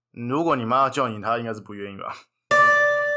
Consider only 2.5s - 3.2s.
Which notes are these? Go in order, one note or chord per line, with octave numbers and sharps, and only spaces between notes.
D5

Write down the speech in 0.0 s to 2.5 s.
如果你妈叫你，她应该是不愿意吧？